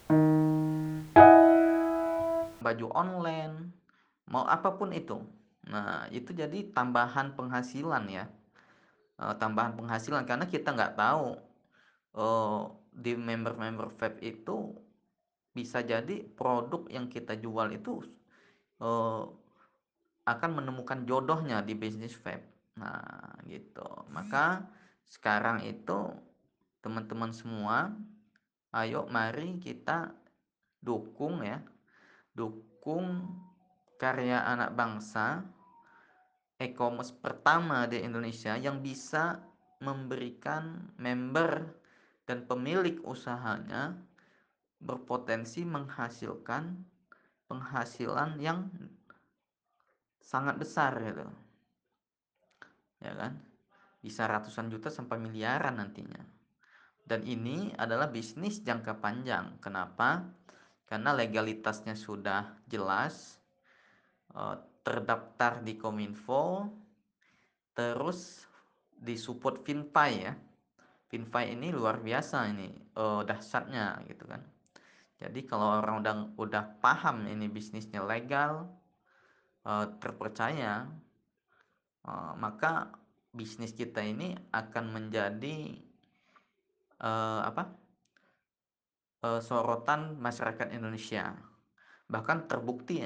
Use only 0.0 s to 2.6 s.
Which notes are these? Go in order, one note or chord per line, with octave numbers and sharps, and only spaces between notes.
D#3
E4 D#5 F#5 G#5